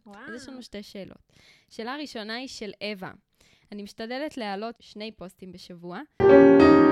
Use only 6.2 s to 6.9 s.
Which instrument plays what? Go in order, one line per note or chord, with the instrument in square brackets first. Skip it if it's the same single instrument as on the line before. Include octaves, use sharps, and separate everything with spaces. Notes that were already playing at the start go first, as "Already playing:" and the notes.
Already playing: [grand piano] A#2 F3 G4
C#4
D#4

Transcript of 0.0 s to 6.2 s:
וואו. אז יש לנו שתי שאלות. שאלה ראשונה היא של אווה. אני משתדלת להעלות שני פוסטים בשבוע